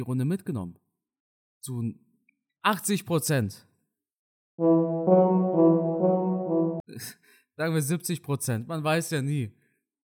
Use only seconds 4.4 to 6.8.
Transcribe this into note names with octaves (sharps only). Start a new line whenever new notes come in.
E3
F#3
E3
F#3
E3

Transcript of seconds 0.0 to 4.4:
Runde mitgenommen. Zu 80 Prozent.